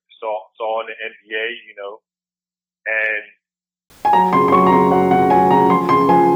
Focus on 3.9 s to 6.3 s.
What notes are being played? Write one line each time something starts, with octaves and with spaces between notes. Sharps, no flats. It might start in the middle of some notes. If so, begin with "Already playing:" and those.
G#5
F#3 A#5
C#3 C6
C6
F#3 C#6
A#5
C#3 C6
F#3 F#5
C#3 F#5
F#3 G#5
C#3 A#5
F3 C6
C#3 C6
F3 G#5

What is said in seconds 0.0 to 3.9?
saw saw in the NBA, you know, and